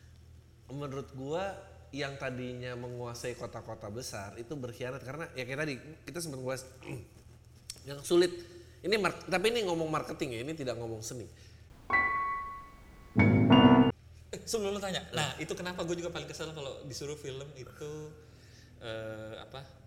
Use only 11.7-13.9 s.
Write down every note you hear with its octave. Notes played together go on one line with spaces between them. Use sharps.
C#6 B6
D#1 G#1 C#7
C2 B3 F7